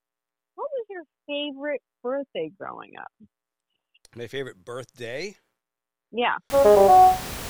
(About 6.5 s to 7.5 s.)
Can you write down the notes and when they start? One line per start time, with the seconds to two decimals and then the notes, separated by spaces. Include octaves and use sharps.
6.53 C#4
6.65 G#3
6.77 G3
6.88 F#4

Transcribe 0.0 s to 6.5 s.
what was your favorite birthday growing up? My favorite birthday. Yeah.